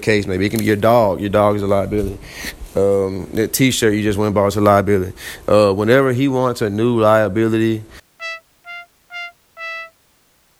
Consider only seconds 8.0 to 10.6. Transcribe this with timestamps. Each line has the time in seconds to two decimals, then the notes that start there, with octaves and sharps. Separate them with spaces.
8.21 E5
8.66 F5
9.12 F5
9.58 E5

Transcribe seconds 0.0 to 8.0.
case may be. It can be your dog. Your dog is a liability. Um, that t-shirt you just went bought is a liability. Uh, whenever he wants a new liability